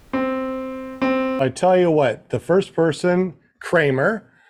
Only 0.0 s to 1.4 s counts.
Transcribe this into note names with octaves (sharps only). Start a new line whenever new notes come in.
C4
C4